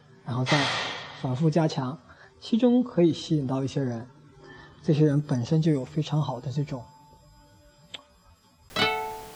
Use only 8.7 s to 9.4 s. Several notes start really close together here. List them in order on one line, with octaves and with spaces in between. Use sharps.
E5 F#5 A4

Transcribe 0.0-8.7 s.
然后再反复加强，其中可以吸引到一些人，这些人本身就有非常好的这种。